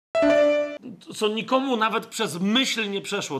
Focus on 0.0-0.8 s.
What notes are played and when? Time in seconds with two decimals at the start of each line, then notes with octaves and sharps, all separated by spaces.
0.15 E5
0.22 D4
0.30 D5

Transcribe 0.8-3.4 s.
co nikomu nawet przez myśl nie przeszło.